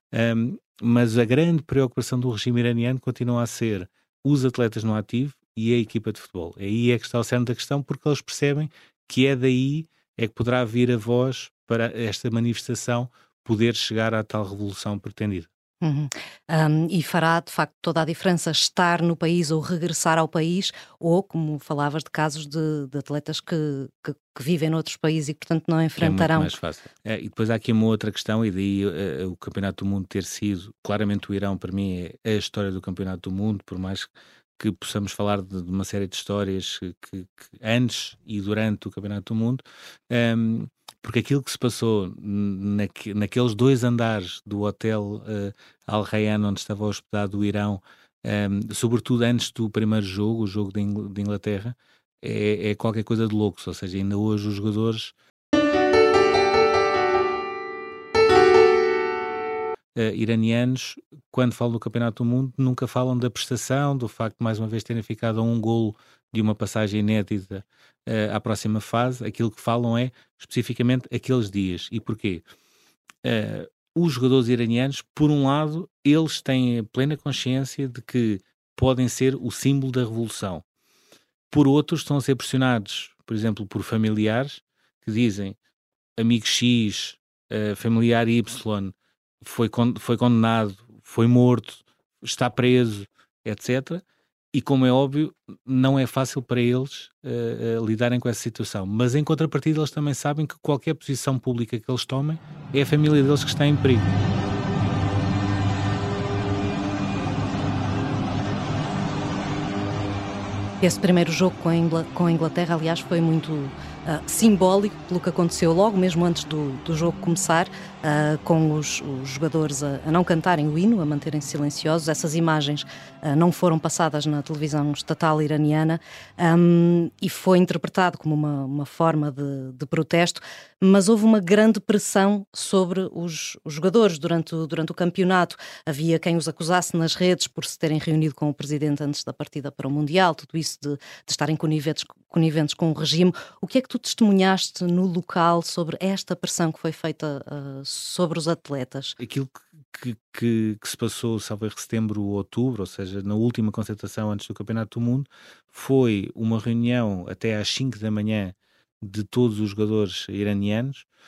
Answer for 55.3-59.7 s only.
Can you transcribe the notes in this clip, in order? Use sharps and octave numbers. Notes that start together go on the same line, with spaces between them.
D4
F#4
A4
G4
G4
A4
G4
F#4
G4
A4
F#4
G4
A4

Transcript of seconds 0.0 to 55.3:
um, mas a grande preocupação do regime iraniano continua a ser os atletas no ativo e a equipa de futebol. Aí é que está o centro da questão, porque eles percebem que é daí é que poderá vir a voz para esta manifestação poder chegar à tal revolução pretendida. Uhum. Um, e fará de facto toda a diferença estar no país ou regressar ao país, ou como falavas de casos de, de atletas que, que, que, vivem noutros países e portanto não enfrentarão. É muito mais fácil. É, e depois há aqui uma outra questão, e daí uh, o Campeonato do Mundo ter sido, claramente o Irão para mim é a história do Campeonato do Mundo, por mais que possamos falar de, de uma série de histórias que, que, antes e durante o Campeonato do Mundo, um, porque aquilo que se passou naque, naqueles dois andares do hotel uh, Al Rayyan, onde estava hospedado o Irão, um, sobretudo antes do primeiro jogo, o jogo de, Ingl de Inglaterra, é, é, qualquer coisa de loucos. Ou seja, ainda hoje os jogadores